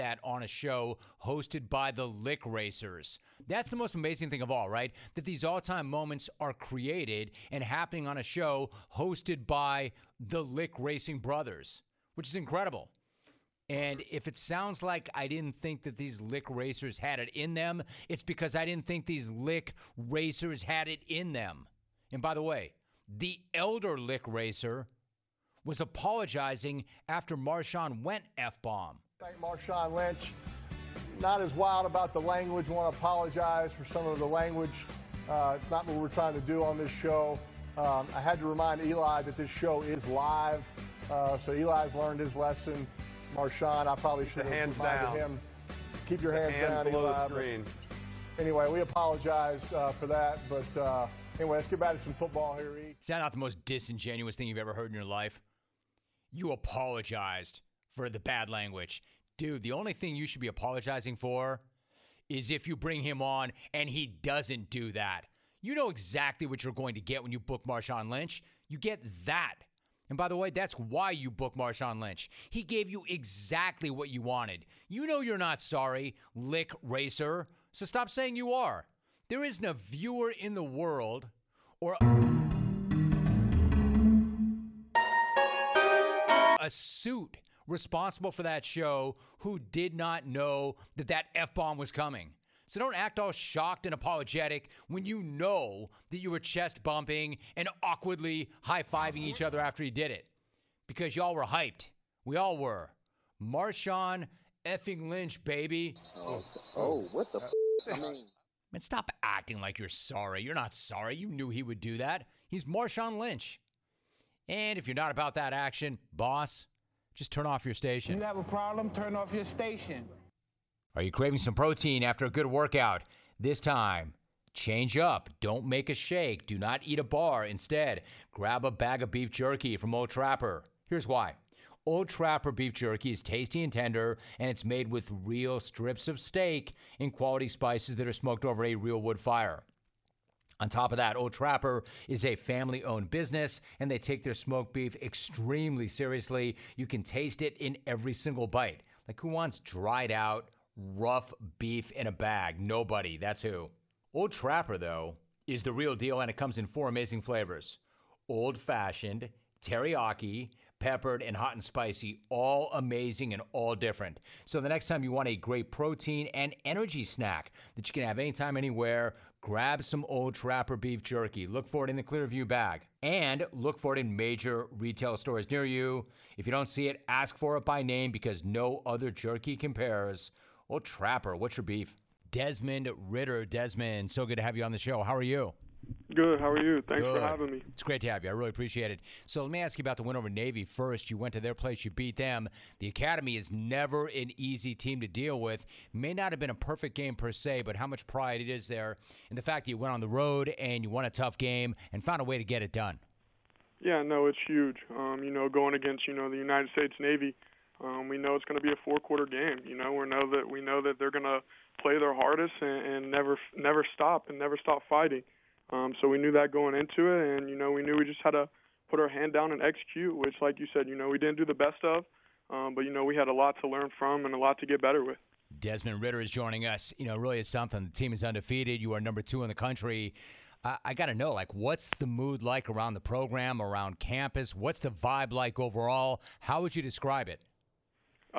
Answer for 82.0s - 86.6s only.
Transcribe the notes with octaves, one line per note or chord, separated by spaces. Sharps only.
A#2
D#3
G3
D#3
G3
A1
D#1
C#2
A3
A#5
C#5 G#5
D#4 G4 G#4 D#5
C#4 E4 A#5 C#6